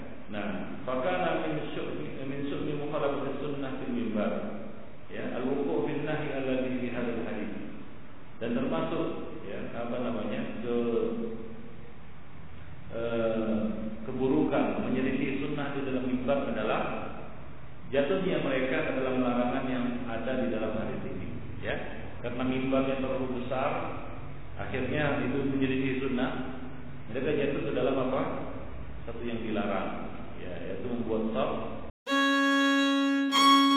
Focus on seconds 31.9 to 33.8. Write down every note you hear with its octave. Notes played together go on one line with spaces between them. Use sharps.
C#4 C#5
C#4 C#6